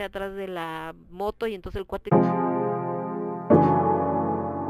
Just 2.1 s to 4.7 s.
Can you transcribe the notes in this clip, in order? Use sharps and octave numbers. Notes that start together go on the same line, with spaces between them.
C3 F3 G#3 C4
F#2 C#3 E3 A3 D4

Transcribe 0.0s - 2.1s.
de atrás de la moto y entonces el cuate